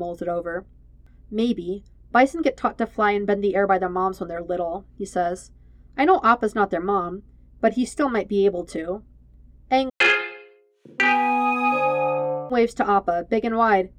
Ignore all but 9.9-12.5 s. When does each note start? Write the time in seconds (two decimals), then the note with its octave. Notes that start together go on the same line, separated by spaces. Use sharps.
10.00 F4 G#4 C5
11.00 B3 G4 G#5 D#6
11.72 D3 C5